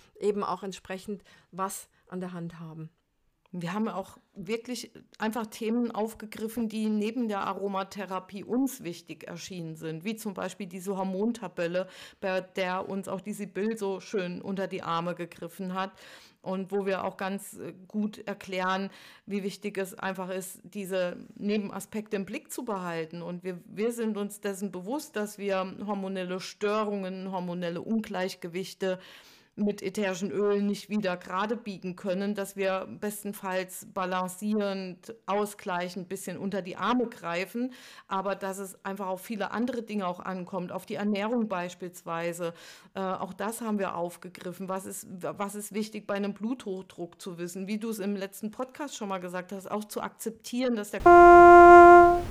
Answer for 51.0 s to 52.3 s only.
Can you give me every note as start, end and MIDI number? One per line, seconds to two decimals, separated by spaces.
51.06 52.20 65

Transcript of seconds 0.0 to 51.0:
eben auch entsprechend was an der Hand haben. Wir haben auch wirklich einfach Themen aufgegriffen, die neben der Aromatherapie uns wichtig erschienen sind, wie zum Beispiel diese Hormontabelle, bei der uns auch die Sibyl so schön unter die Arme gegriffen hat und wo wir auch ganz äh, gut erklären, wie wichtig es einfach ist, diese Nebenaspekte im Blick zu behalten. Und wir, wir sind uns dessen bewusst, dass wir hormonelle Störungen, hormonelle Ungleichgewichte mit ätherischen Ölen nicht wieder gerade biegen können, dass wir bestenfalls balancierend, ausgleichend ein bisschen unter die Arme greifen, aber dass es einfach auf viele andere Dinge auch ankommt, auf die Ernährung beispielsweise. Äh, auch das haben wir aufgegriffen. Was ist, was ist wichtig bei einem Bluthochdruck zu wissen? Wie du es im letzten Podcast schon mal gesagt hast, auch zu akzeptieren, dass der